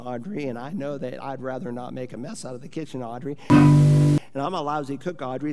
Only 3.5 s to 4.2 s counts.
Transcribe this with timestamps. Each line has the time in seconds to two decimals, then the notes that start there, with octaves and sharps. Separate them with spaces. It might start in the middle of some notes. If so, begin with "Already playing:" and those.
Already playing: G1 B5